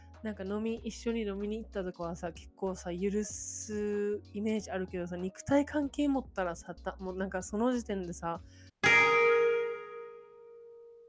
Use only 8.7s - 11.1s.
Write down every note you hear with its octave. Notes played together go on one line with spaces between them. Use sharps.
G#4 A#4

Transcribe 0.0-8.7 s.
なんか飲み、一緒に飲みに行ったとかはさ、結構さ、許すイメージあるけどさ、肉体関係持ったらさ、もうなんかその時点でさ、